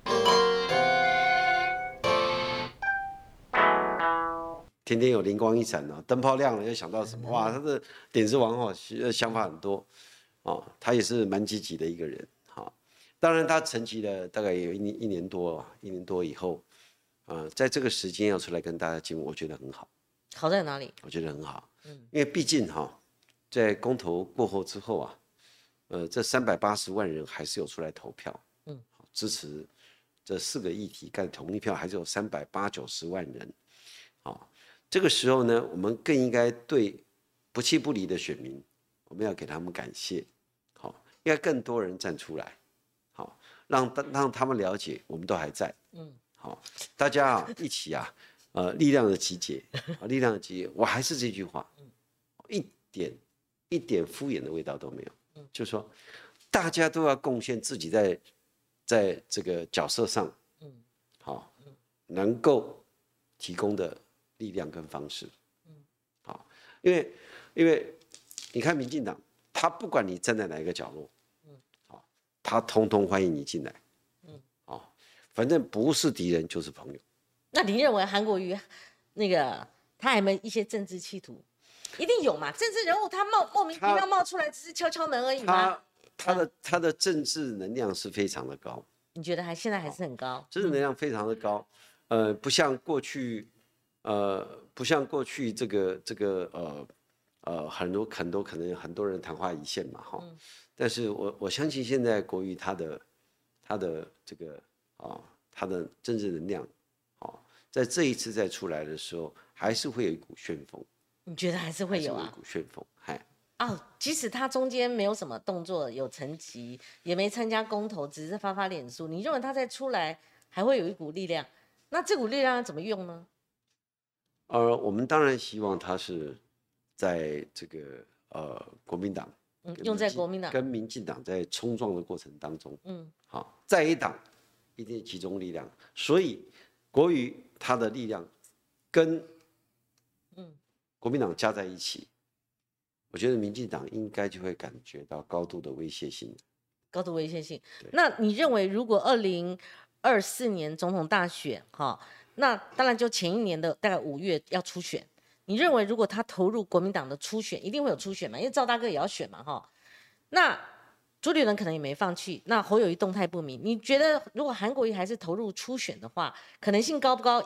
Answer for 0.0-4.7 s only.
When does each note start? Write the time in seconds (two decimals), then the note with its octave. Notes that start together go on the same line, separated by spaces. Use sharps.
0.06 A2 G3 A#3 C4 C5
0.25 F#3 A#3 A#4 B5 C6
0.69 E2 C3 F4 F5 F#5
2.04 B2 F3 A3 A4 D5
2.82 G5
3.53 E3 F#3 G#3 A3 B3
3.99 E3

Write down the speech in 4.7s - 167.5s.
天天有灵光一闪呢，灯泡亮了又想到什么哇，他的点子王哦，想法很多哦，他也是蛮积极的一个人。当然，他沉寂了大概有一年一年多，一年多以后，呃，在这个时间要出来跟大家见，我觉得很好。好在哪里？我觉得很好，嗯，因为毕竟哈，在公投过后之后啊，呃，这三百八十万人还是有出来投票，嗯，支持这四个议题，盖同意票还是有三百八九十万人，好，这个时候呢，我们更应该对不弃不离的选民，我们要给他们感谢，好，应该更多人站出来。让让他们了解，我们都还在。嗯，好，大家啊，一起啊，呃，力量的集结，啊，力量的集结。我还是这句话，一点一点敷衍的味道都没有。嗯，就说大家都要贡献自己在在这个角色上，嗯，好，能够提供的力量跟方式。嗯，好，因为因为你看民进党，他不管你站在哪一个角落。他通通欢迎你进来，嗯，哦，反正不是敌人就是朋友。那你认为韩国瑜那个他有没有一些政治企图？一定有嘛？政治人物他冒莫名其妙冒出来，只是敲敲门而已吗？他他的他的政治能量是非常的高。你觉得还现在还是很高？政治能量非常的高，呃，不像过去，呃，不像过去这个这个呃呃很多很多可能很多人昙花一现嘛，哈。但是我我相信现在国瑜他的他的这个啊他的政治能量，啊，在这一次再出来的时候，还是会有一股旋风。你觉得还是会有啊？一股旋风，嗨。哦，即使他中间没有什么动作，有层级，也没参加公投，只是发发脸书，你认为他再出来还会有一股力量？那这股力量要怎么用呢？呃，我们当然希望他是在这个呃国民党。用在国民党跟民进党在冲撞的过程当中，嗯，好，在一党一定集中力量，所以国瑜他的力量跟嗯国民党加在一起，我觉得民进党应该就会感觉到高度的威胁性。高度威胁性。那你认为，如果二零二四年总统大选，哈，那当然就前一年的大概五月要初选。你认为，如果他投入国民党的初选，一定会有初选嘛？因为赵大哥也要选嘛，哈。那朱立伦可能也没放弃。那侯友谊动态不明，你觉得如果韩国瑜还是投入初选的话，可能性高不高？